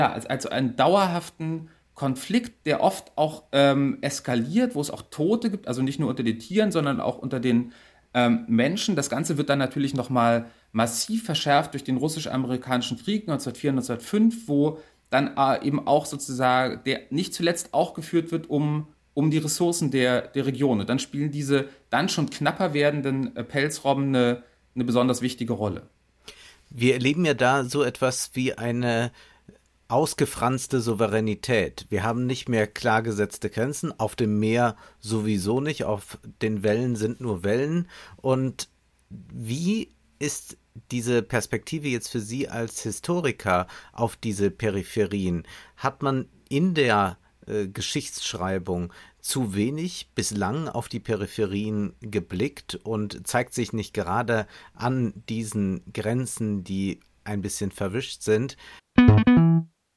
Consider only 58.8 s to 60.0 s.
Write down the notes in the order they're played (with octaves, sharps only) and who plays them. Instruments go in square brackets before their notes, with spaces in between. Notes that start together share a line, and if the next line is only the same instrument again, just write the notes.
[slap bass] B3
G#2
A3
B3
E3